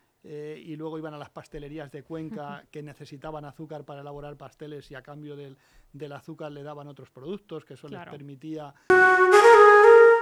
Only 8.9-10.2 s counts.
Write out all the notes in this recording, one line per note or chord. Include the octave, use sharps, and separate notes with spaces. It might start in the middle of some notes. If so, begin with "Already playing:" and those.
Already playing: F#4
G#4
A#4
G#4
A#4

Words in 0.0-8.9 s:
eh, y luego iban a las pastelerías de Cuenca que necesitaban azúcar para elaborar pasteles y a cambio del, del azúcar le daban otros productos que eso les permitía